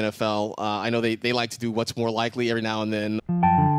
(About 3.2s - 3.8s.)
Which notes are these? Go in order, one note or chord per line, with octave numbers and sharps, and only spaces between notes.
F3
F#2 G5 A5
D3